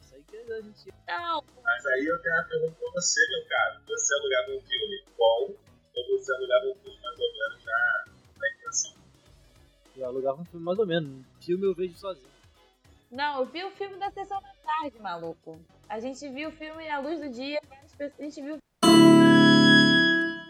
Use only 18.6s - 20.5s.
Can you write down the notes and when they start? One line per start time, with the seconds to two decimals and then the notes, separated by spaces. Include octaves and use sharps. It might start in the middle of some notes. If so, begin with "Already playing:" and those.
18.83 D1 E4
19.22 G#6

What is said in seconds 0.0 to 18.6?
Isso aí que a gente. Não, Mas aí eu tenho uma pergunta pra você, meu cara. Você alugava um filme bom ou você alugava um filme mais ou menos na, na intenção? Eu alugava um filme mais ou menos. Filme eu vejo sozinho. não, eu vi o filme da sessão da tarde, maluco. A gente viu o filme à luz do dia, várias pessoas- a gente viu o